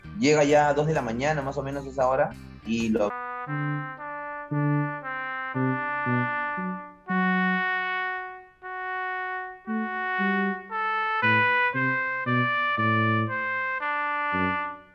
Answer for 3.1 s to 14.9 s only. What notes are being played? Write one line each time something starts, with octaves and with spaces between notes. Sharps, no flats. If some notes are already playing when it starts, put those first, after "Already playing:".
Already playing: B3
D3 C4
D4
D3 D4
C4
C3 D4
B2
F#3
F#3 F#4
F#4
A3 F#4
G3
A4
A2 B4
C3 C5
B2 D5
A2 D5
C5
D4
F#2